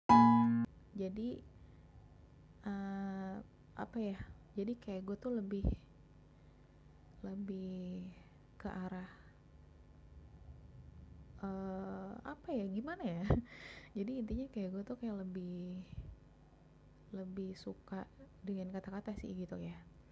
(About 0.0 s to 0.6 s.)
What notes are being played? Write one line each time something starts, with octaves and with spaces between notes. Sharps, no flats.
A#2 G#5 B5